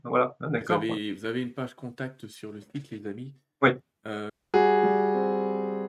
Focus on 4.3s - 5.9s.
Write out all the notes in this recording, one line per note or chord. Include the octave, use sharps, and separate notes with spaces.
G3 F#4 G#4
G3
C4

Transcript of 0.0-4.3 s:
Voilà, hein, d'accord. Vous, avez, une page contact sur le site, les amis? Oui.